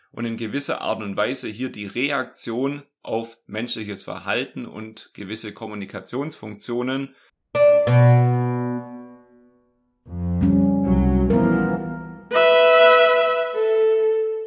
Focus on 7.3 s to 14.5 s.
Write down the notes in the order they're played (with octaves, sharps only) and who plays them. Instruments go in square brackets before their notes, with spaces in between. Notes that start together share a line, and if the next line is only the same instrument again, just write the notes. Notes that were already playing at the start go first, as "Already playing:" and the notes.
[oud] D4
B2
[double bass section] F2
[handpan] G3 C#4
[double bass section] C2 F#3
[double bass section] E3 F3 [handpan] B3 A#4
[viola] B4 E5
A4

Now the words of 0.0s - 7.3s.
und in gewisser Art und Weise hier die Reaktion auf menschliches Verhalten und gewisse Kommunikationsfunktionen.